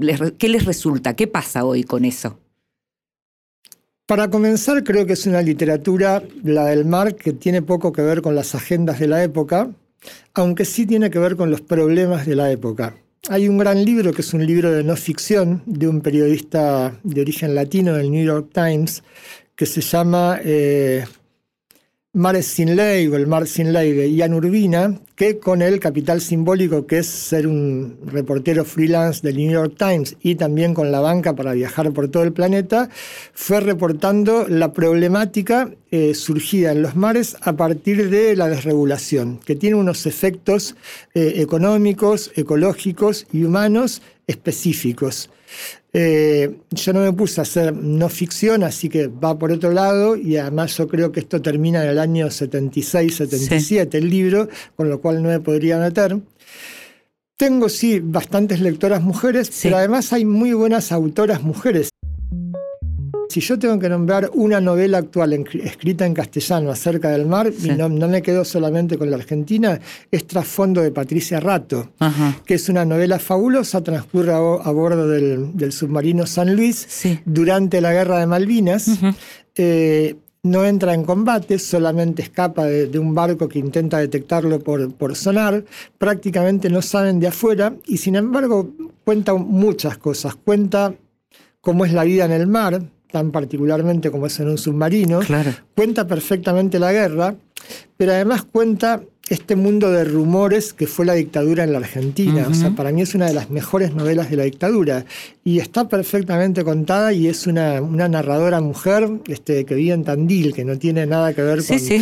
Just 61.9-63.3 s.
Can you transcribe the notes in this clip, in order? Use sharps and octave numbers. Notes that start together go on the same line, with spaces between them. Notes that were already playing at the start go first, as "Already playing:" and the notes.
D2
B1
F3
C#5
D#2
C#3
G#4